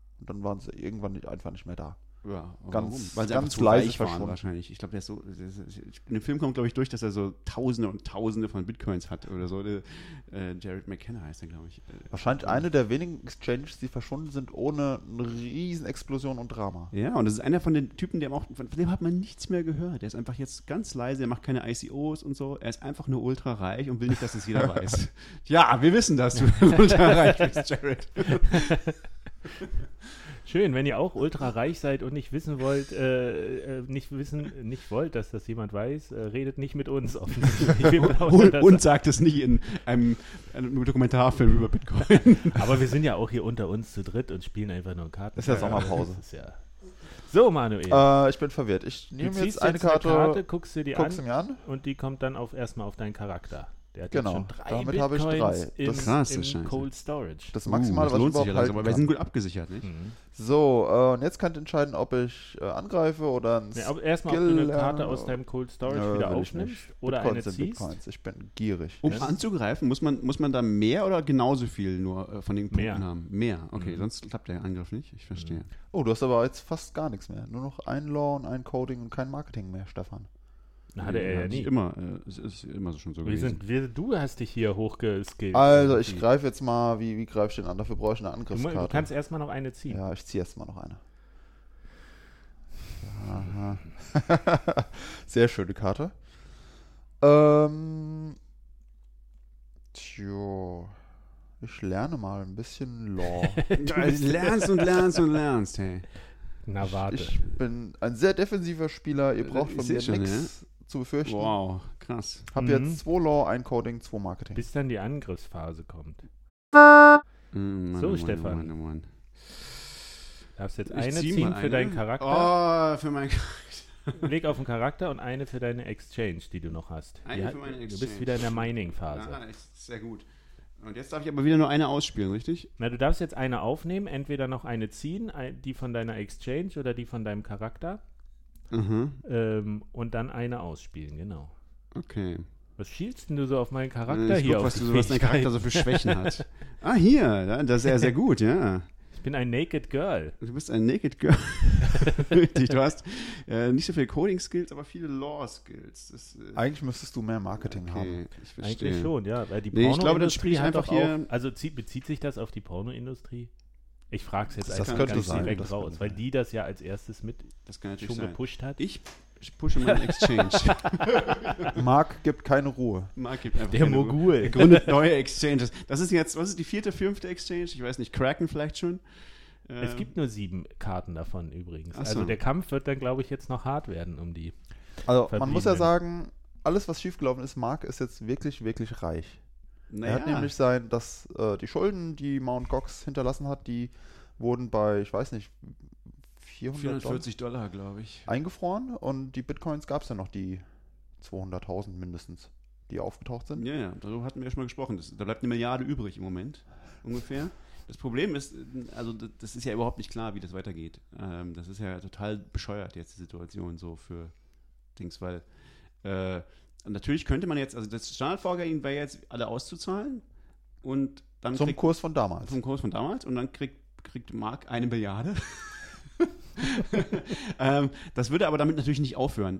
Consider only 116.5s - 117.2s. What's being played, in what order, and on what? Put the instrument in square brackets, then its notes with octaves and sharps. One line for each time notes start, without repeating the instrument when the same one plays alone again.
[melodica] D4